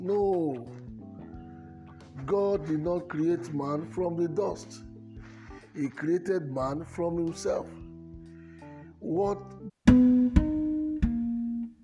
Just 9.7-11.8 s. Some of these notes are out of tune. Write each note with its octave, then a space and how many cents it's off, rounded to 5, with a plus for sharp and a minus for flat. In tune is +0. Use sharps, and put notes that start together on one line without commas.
B3 +20
D#4 -25
A#3 +10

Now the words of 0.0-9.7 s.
No, God did not create man from the dust. He created man from himself. What